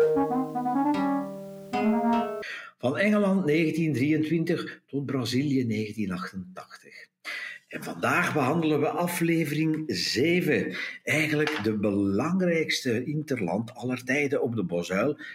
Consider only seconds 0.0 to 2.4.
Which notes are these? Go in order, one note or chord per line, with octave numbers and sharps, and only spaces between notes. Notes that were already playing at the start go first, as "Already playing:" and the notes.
Already playing: D#3
C#4
B3
C4
B3
B3
C#4
D4
G3 C#4
G#3 B3
A3
A#3
A#3
A3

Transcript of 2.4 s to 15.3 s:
Van Engeland 1923 tot Brazilië 1988. En vandaag behandelen we aflevering 7. Eigenlijk de belangrijkste interland aller tijden op de Bosuil,